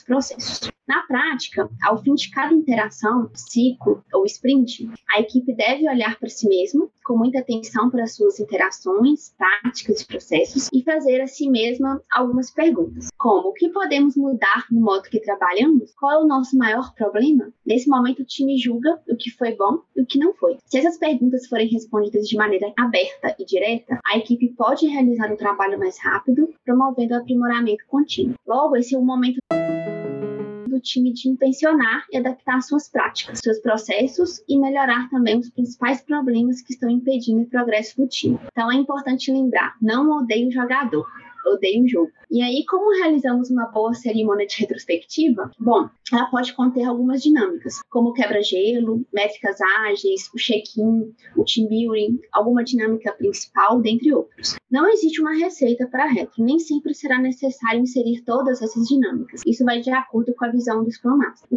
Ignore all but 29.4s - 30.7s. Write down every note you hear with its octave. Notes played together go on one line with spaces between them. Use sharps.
E3 E5
E3
G#3
C#3
G#3
G#3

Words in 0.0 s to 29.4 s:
processos. Na prática, ao fim de cada interação, ciclo ou sprint, a equipe deve olhar para si mesma com muita atenção para suas interações, práticas e processos e fazer a si mesma algumas perguntas, como o que podemos mudar no modo que trabalhamos? Qual é o nosso maior problema? Nesse momento, o time julga o que foi bom e o que não foi. Se essas perguntas forem respondidas de maneira aberta e direta, a equipe pode realizar o trabalho mais rápido, promovendo o aprimoramento contínuo. Logo, esse é o momento